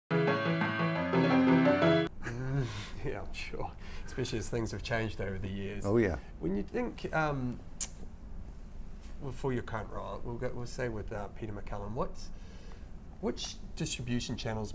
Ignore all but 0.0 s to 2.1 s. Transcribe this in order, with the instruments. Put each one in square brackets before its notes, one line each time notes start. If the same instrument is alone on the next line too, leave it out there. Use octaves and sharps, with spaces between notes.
[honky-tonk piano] C#3 E3
A2 C#4
E3
A2
E3
F2
C3 E3
C#4
F2 C4
C3 E3
F#2 D4
C#3 E3 E4